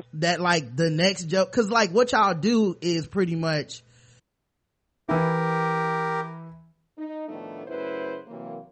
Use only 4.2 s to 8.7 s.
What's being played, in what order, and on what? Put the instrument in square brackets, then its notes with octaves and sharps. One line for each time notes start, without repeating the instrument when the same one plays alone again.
[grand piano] E3 E4 [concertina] G4 A#4
[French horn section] D#4
A2 D#3 F3 A3 B3 D4
F#2 C#3 A3 E4 B4 C5
C3 E3 F#3 A#3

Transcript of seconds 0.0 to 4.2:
that like the next joke because like what y'all do is pretty much